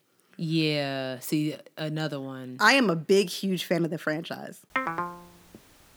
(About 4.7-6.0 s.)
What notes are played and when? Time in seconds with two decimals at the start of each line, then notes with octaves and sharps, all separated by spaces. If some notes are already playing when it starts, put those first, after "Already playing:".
4.76 C4
4.87 E3
4.98 F3